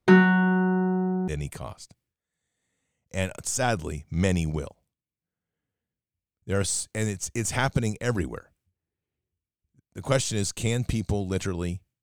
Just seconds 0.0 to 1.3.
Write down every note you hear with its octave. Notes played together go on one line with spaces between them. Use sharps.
F#3